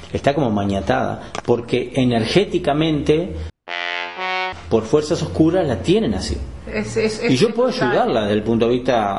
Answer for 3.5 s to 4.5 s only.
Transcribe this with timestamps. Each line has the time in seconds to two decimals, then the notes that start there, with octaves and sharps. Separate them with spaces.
3.68 F2
4.17 F#3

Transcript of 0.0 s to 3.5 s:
Está como mañatada, porque energéticamente,